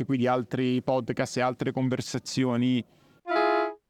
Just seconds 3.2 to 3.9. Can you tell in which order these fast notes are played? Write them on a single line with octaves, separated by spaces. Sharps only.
F4 E4 G#4